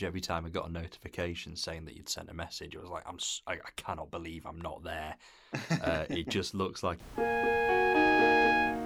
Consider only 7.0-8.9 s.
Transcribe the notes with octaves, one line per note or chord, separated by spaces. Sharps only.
A#3 G#5
A#3
F#4
D#4 G#5
A#3
A#3